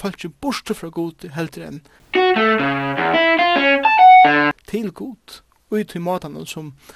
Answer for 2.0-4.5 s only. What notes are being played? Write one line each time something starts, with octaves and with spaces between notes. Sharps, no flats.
F#4
A3
C#3
E2
E4
F4
C#4
A5
F#5
D3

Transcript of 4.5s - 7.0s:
til god og ut i måten som,